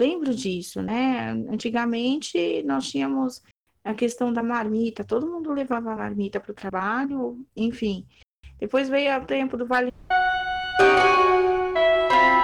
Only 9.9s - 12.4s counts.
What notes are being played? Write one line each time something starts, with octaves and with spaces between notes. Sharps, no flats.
F#5
C#4 D#4 G4
F#4 G#5
E5
C4 F4 B5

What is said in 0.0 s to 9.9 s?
lembro disso, né? Antigamente nós tínhamos a questão da marmita, todo mundo levava a marmita para o trabalho, enfim. Depois veio o tempo do Vale